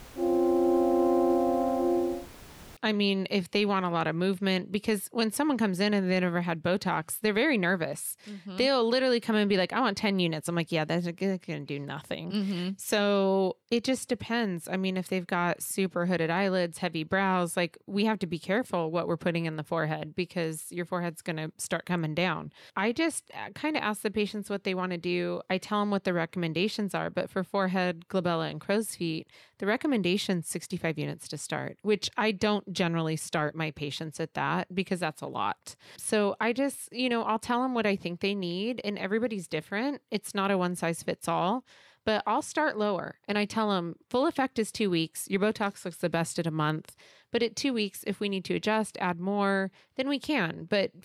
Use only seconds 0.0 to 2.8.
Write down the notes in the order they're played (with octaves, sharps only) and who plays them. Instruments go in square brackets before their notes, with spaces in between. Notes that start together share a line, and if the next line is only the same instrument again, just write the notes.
[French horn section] C4 C#4 F4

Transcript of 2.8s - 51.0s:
I mean, if they want a lot of movement, because when someone comes in and they never had Botox, they're very nervous. Mm-hmm. They'll literally come and be like, I want 10 units. I'm like, yeah, that's going to do nothing. Mm-hmm. So it just depends. I mean, if they've got super hooded eyelids, heavy brows, like we have to be careful what we're putting in the forehead because your forehead's going to start coming down. I just uh, kind of ask the patients what they want to do. I tell them what the recommendations are, but for forehead, glabella, and crow's feet, the recommendation 65 units to start, which I don't generally start my patients at that because that's a lot. So I just, you know, I'll tell them what I think they need, and everybody's different. It's not a one size fits all, but I'll start lower and I tell them full effect is two weeks. Your Botox looks the best at a month, but at two weeks, if we need to adjust, add more, then we can, but